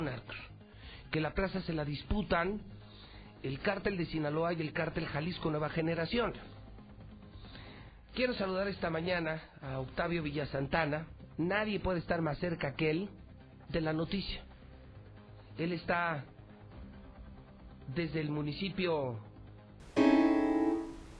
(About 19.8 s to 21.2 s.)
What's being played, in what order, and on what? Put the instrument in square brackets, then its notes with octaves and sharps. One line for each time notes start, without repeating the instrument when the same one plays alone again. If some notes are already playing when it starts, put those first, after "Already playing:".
[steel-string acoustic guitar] C4 C#4 D#4 E4 G#4 A4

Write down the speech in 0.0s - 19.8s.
narcos, que la plaza se la disputan el cártel de Sinaloa y el cártel Jalisco Nueva Generación. Quiero saludar esta mañana a Octavio Villasantana. Nadie puede estar más cerca que él de la noticia. Él está desde el municipio